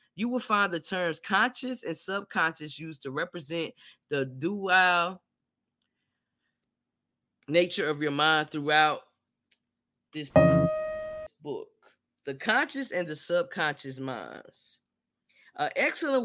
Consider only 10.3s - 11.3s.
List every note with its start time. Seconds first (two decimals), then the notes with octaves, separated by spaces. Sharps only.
10.36 F2 C#3 E3 D#5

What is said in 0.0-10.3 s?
You will find the terms conscious and subconscious used to represent the dual nature of your mind throughout this